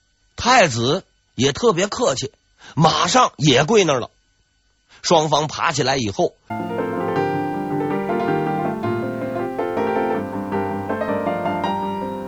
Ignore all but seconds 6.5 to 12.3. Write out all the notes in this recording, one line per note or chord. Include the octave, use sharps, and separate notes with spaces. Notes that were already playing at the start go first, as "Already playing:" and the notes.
Already playing: A2 F5 A5
F3
A#4
C4 A4 C5
F4
F3 G4
A4
D3 G4 A#4
D3
G3
D3 G4
A4
G3 G4 A#4
A#3 F4 A4
F4
D#3 G4
G3 G4
F4
A3
A#2 F4
C4
C4
F4
C4 G4
C4 F4 A4
A3 G4 A#4
G4
C4 F4 A4
A4
G2 G4
G2
G2 G4 A#4
G2
A3 A4 C5
D#5
G2 A#4 D5
F3 D5 F5
G2 F5 A5
G3 G5 A#5
G3
C4